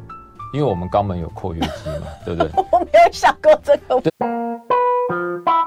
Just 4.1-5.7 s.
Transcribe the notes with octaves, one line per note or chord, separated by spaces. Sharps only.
A#3
B4
F3
E4